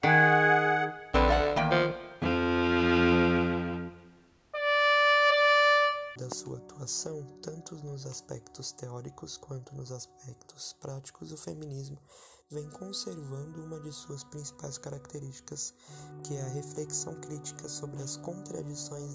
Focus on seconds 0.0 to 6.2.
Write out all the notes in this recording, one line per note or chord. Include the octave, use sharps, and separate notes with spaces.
D#3 G#4 F#5
A#1 D3 C4 B4
A4 F5 F#5
E2 D#3 A#3 G5
F3
F2 F3
D5
D5